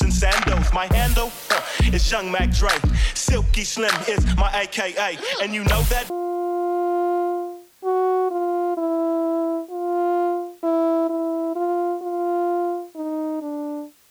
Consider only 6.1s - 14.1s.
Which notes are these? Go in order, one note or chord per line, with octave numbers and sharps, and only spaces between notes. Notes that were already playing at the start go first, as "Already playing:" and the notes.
Already playing: F4
F#4
F4
E4
F4
E4
E4
F4
F4
D#4
D4